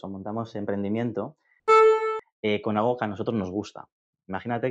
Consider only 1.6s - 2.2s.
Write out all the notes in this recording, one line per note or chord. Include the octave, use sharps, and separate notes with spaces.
A4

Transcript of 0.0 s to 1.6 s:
o montamos emprendimiento